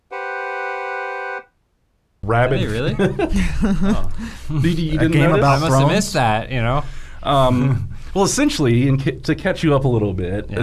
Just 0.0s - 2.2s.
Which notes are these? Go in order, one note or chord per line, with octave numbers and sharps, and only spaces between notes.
G4 B4 C5 F#5